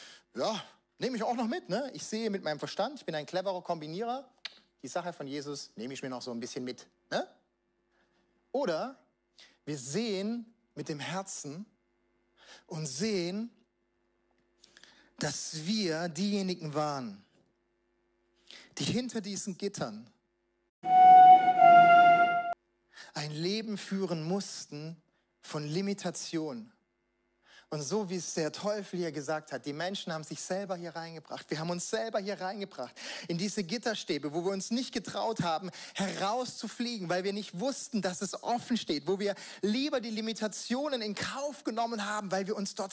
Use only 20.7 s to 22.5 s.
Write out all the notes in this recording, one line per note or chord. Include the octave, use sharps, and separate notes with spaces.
F#5
F5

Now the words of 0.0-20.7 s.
ja, nehme ich auch noch mit. Ne? Ich sehe mit meinem Verstand, ich bin ein cleverer Kombinierer die Sache von Jesus nehme ich mir noch so ein bisschen mit. Ne? Oder wir sehen mit dem Herzen und sehen, dass wir diejenigen waren, die hinter diesen Gittern